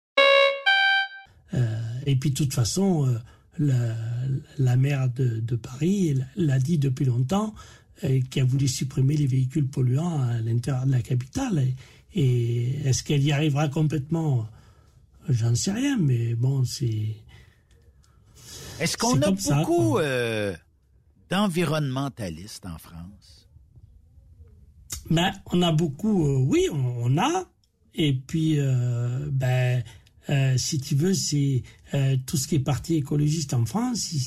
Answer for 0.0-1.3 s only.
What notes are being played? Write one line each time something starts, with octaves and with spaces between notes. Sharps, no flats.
C#5
G5